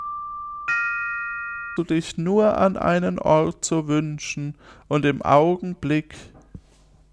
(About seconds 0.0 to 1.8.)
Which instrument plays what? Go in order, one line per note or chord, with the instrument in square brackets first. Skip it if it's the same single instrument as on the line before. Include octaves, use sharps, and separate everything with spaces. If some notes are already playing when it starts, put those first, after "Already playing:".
Already playing: [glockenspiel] D6
F6 A#6 D#7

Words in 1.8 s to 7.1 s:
du dich nur an einen Ort zu wünschen, und im Augenblick